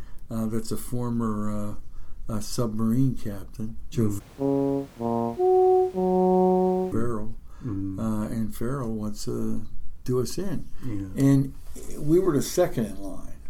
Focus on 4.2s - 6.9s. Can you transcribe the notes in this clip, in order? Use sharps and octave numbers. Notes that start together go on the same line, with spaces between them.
C#3
A#2
F#4
F#3